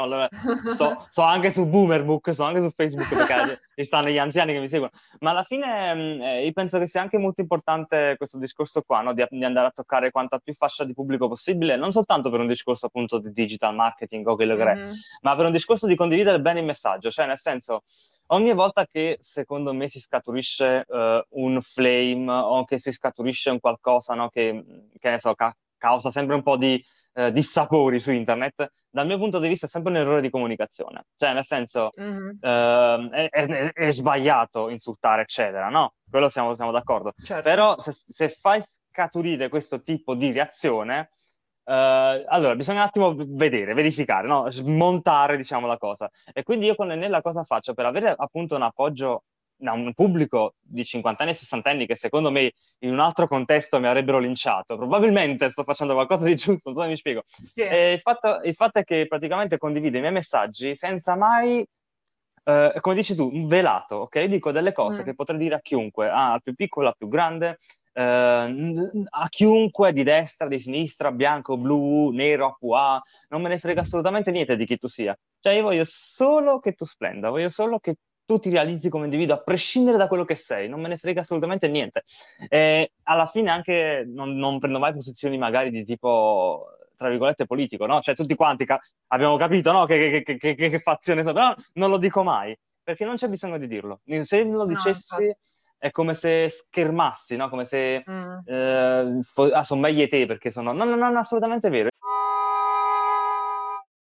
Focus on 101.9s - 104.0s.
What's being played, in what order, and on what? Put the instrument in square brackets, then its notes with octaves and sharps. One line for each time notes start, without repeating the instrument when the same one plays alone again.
[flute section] G#4 G5 B5 D#6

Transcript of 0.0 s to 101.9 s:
Allora, sto, sto, anche su Boomerbook, sto anche su Facebook perché ci stanno gli anziani che mi seguono. Ma alla fine mm, eh, io penso che sia anche molto importante questo discorso qua, no? di, di, andare a toccare quanta più fascia di pubblico possibile, non soltanto per un discorso appunto di digital marketing o quello che mm-hmm. è, ma per un discorso di condividere bene il messaggio, cioè nel senso ogni volta che secondo me si scaturisce uh, un flame o che si scaturisce un qualcosa no, che, che ne so, ca- causa sempre un po' di uh, dissapori su internet, dal mio punto di vista è sempre un errore di comunicazione. Cioè, nel senso, mm-hmm. uh, è, è, è, sbagliato insultare, eccetera, no? Quello siamo, siamo d'accordo. Certo. Però se, se fai scaturire questo tipo di reazione Uh, allora, bisogna un attimo vedere, verificare, no? smontare diciamo la cosa. E quindi io con Nella cosa faccio per avere appunto un appoggio da un pubblico di 50 anni e 60 anni che secondo me in un altro contesto mi avrebbero linciato. Probabilmente sto facendo qualcosa di giusto, non so se mi spiego. Sì. Il fatto, il, fatto, è che praticamente condivido i miei messaggi senza mai, uh, come dici tu, velato, ok? Dico delle cose mm. che potrei dire a chiunque, ah, al più piccolo, al più grande, eh, a chiunque di destra, di sinistra, bianco, blu, nero, acqua, non me ne frega assolutamente niente di chi tu sia. Cioè, io voglio solo che tu splenda, voglio solo che tu ti realizzi come individuo, a prescindere da quello che sei, non me ne frega assolutamente niente. E alla fine anche non, non prendo mai posizioni magari di tipo tra virgolette politico, no? Cioè tutti quanti ca- abbiamo capito, no? Che, che, che, che, fazione sono, però non lo dico mai, perché non c'è bisogno di dirlo. Se lo dicessi... No, è come se schermassi, no? Come se mm. eh, ah, sono meglio te perché sono. No, no, no, no, assolutamente vero.